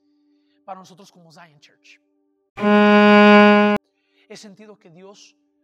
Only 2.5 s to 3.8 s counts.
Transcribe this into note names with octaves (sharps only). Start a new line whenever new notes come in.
G#3